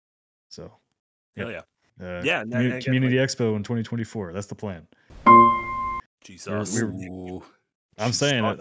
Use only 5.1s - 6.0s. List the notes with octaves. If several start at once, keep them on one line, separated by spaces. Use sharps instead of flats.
A#2 C6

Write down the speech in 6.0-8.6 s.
Jesus. we're- Ooh. I'm saying it.